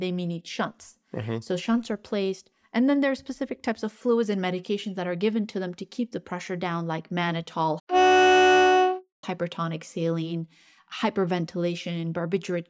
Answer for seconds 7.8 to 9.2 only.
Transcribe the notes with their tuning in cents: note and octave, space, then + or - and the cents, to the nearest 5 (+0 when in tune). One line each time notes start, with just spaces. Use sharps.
D4 +5 F#4 +0